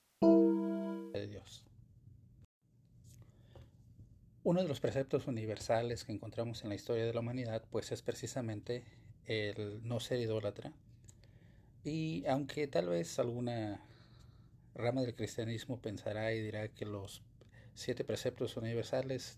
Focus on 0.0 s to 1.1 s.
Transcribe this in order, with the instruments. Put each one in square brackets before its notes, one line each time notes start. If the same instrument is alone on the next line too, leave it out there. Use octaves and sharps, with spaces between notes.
[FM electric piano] G3 E4 A#4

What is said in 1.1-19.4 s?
de Dios. Uno de los preceptos universales que encontramos en la historia de la humanidad pues es precisamente el no ser idólatra. Y aunque tal vez alguna rama del cristianismo pensará y dirá que los siete preceptos universales